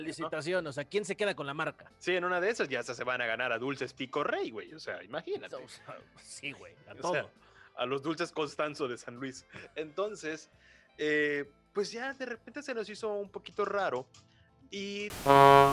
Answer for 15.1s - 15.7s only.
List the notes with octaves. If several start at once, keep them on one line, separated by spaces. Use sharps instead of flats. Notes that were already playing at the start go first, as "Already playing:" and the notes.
C#3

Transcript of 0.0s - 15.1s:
licitación, o sea, ¿quién se queda con la marca? Sí, en una de esas ya se van a ganar a Dulces Pico Rey, güey. O sea, imagínate. sí, güey, a todo a los dulces Constanzo de San Luis. Entonces, eh, pues ya de repente se nos hizo un poquito raro. Y